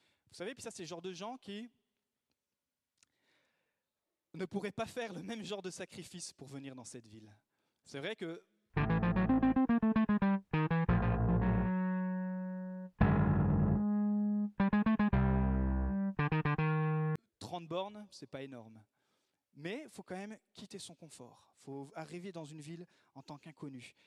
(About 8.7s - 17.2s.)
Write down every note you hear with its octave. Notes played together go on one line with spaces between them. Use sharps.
A1 A2 D3
E3
F3
F#3
C4
C4
C4
A#3
A3
A3
G#3
G3
D#3
E3
A#1 A2 F3
F3
F3
F#3
G#1 F#2 D3 G#3
G3
G#3
A3
G#3
C2 C3 G3
D3
D#3
D3
D#3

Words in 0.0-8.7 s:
Vous savez, puis ça, c'est le genre de gens qui ne pourraient pas faire le même genre de sacrifice pour venir dans cette ville. C'est vrai que